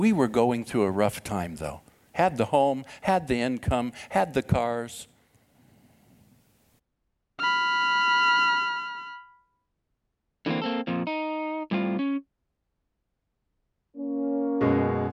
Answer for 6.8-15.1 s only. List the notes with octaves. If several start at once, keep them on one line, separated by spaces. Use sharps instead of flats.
B5 F6
D3 E3 F#3 A#3 C4
A#3 C4 A4
F2 A#2 F3
D#4
A2 G3 C4 F4
C#4
A#3 C#4
F#2 B2 G#3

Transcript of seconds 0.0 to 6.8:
we were going through a rough time, though. Had the home, had the income, had the cars.